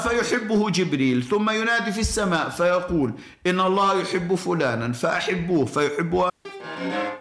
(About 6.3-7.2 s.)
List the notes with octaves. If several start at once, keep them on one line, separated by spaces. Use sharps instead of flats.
G4
A#2 D#3
F2 B2
G2 C4 D4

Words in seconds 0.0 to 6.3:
فيحبه جبريل. ثم ينادي في السماء فيقول إن الله يحب فلانا فأحبوه فيحبه